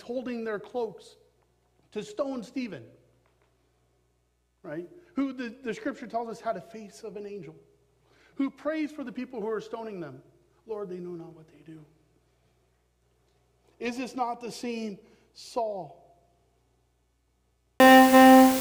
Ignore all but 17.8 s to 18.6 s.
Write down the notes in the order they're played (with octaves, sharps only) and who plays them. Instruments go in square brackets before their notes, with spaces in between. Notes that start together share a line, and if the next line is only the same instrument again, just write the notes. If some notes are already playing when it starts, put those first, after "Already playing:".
Already playing: [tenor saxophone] C4
C4